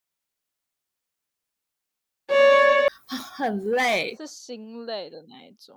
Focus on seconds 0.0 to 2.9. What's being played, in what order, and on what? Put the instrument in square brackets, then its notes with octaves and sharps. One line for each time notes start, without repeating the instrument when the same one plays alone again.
[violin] C#5 [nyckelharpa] D5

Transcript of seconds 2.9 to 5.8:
很累，是心累的那一种。